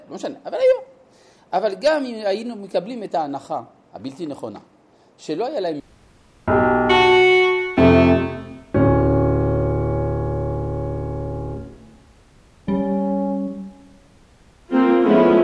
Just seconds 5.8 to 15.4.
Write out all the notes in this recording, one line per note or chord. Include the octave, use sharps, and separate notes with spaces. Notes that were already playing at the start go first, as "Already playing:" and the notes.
B1 G4
F#4 A5
F2 C3 A3
D1 C#4
G3 C#4
A#3 C4 F4
F3 G#3 A3 B3 C#4 E4